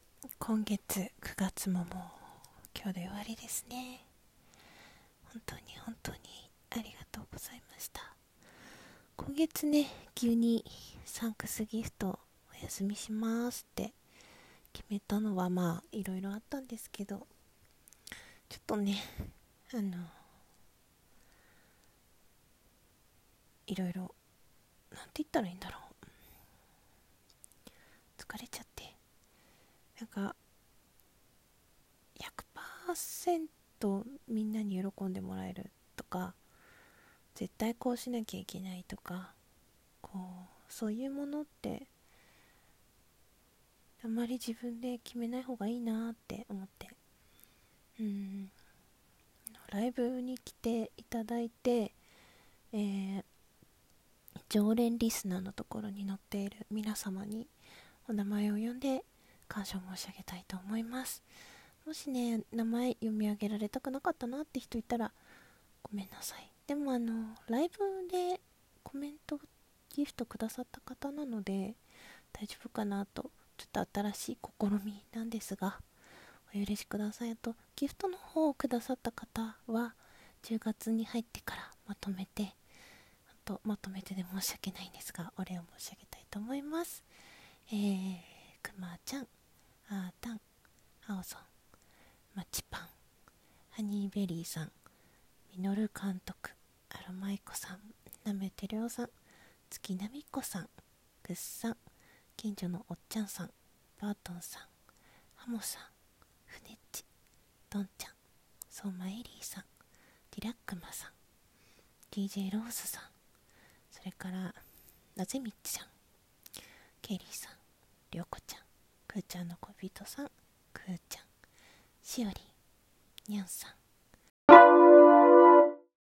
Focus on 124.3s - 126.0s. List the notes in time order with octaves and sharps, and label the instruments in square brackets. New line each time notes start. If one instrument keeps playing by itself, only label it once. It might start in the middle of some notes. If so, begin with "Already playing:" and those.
[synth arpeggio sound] D4 F4 B4